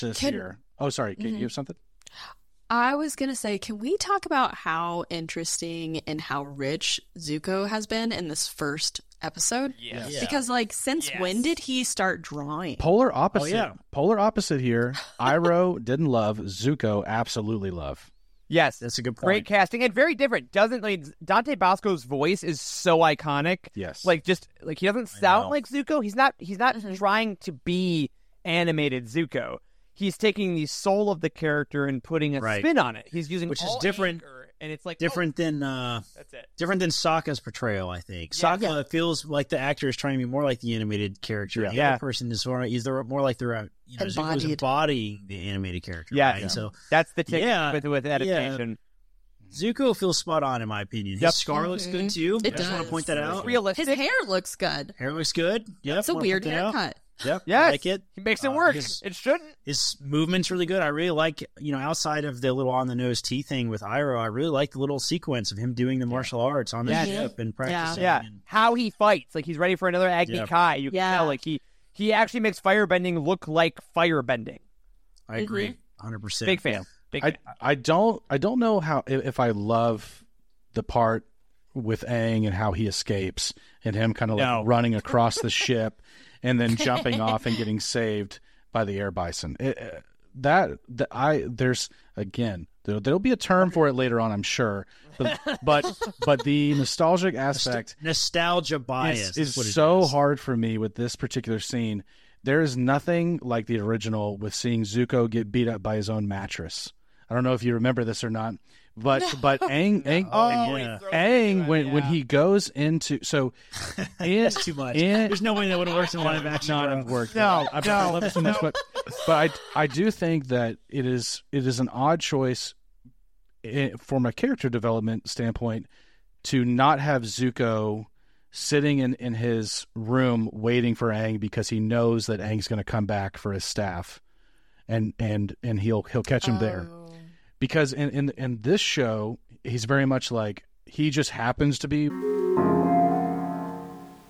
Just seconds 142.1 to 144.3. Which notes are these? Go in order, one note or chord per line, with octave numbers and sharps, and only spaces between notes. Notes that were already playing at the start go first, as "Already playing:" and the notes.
Already playing: F#3 C4
G#4
F#4
F#2 C#3 F3 G#3 C4 G#4
F5
F#5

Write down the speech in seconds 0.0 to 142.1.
this Can- here. Oh, sorry. Can you mm-hmm. have something? I was gonna say, can we talk about how interesting and how rich Zuko has been in this first episode? Yes. Yeah. Because like, since Yes. when did he start drawing? Polar opposite. yeah. Polar opposite here. Iroh didn't love. Zuko absolutely love. yes. That's a good point. Great casting and very different. Doesn't like Dante Basco's voice is so iconic. Yes. Like just like he doesn't sound like Zuko. He's not he's not Mm-hmm. trying to be animated Zuko. He's taking the soul of the character and putting a Right. spin on it. He's using Which is different- anger, and it's like Different than, uh, oh, that's it. different than Sokka's portrayal, I think. Sokka feels like the actor is trying to be more like the animated character. The Yeah. person is sort of, is more like they're, uh, you know, Zuko's Embodied. embodying the animated character. Yeah. right? So That's the tick Yeah. with with adaptation. Zuko feels spot on in my opinion. His Yep. scar looks good too. Mm-hmm. It I just want to point that out. Realistic. His hair looks good. Hair looks good. Yeah, It's a weird point out. haircut. Yep. Yes. I like it. He makes it Uh, work. his- it shouldn't. His movement's really good. I really like, you know, outside of the little on the nose T thing with Iroh, I really like the little sequence of him doing the martial arts on the Yeah. ship and practicing. Yeah. and- How he fights. Like he's ready for another Agni Yeah. Kai. You can tell like he he actually makes firebending look like firebending. I agree. 100%. Big fan. Big I fan. I don't I don't know how if, if I love the part with Aang and how he escapes and him kind of like No. running across the ship and then jumping off and getting saved by the air bison. It, uh, that that I there's again there, there'll be a term for it later on I'm sure but but, but the nostalgic aspect Nostalgia bias is, is is so is. hard for me with this particular scene. There is nothing like the original with seeing Zuko get beat up by his own mattress. I don't know if you remember this or not, but but Aang Aang Oh, yeah. Aang when when he goes into so in, That's too much. in- There's no way that would have worked in live action. not have worked. No, I, no, I love it so much, but but I I do think that it is it is an odd choice eh, from a character development standpoint to not have Zuko sitting in, in his room waiting for Aang because he knows that Aang's going to come back for his staff, and and and he'll he'll catch him there. Oh. Because in, in in this show he's very much like he just happens to be